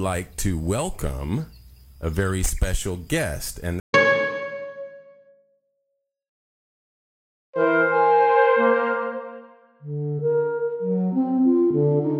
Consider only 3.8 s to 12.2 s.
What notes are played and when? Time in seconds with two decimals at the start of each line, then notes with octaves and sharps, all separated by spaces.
3.94 C#5
7.56 E3 A#4 C5
7.91 A#4 G#5
8.57 A#3
9.81 D3
10.21 A#4
10.80 F#3
11.14 C4
11.44 F4
11.72 D3
12.02 D#4